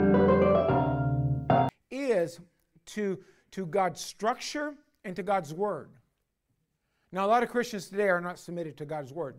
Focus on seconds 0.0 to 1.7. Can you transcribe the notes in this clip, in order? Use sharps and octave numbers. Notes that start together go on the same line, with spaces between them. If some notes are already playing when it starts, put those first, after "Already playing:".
Already playing: F2 D3 G3
B4
C5
D5
E5
D2 C3 F5
C3 F5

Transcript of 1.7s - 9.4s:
is to, to God's structure and to God's word. Now, a lot of Christians today are not submitted to God's word.